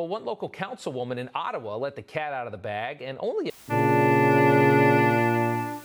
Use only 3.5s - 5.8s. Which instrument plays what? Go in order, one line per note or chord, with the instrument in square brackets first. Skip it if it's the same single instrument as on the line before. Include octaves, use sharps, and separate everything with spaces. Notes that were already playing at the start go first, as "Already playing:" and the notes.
[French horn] A#2 [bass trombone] C#3 [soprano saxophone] D4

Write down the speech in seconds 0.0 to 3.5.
Well, one local councilwoman in Ottawa let the cat out of the bag, and only